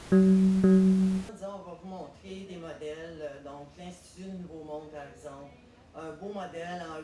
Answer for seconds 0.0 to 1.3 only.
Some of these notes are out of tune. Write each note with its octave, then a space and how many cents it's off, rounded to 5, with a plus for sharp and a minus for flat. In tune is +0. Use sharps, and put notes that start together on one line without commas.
F#3 +45
F#3 +40